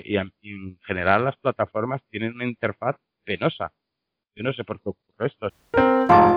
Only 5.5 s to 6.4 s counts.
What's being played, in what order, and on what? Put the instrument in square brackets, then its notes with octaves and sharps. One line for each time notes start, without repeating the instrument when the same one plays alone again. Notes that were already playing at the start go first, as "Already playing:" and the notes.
[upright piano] C4 A#4
[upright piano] F1 G#2 [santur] F4 A5 D6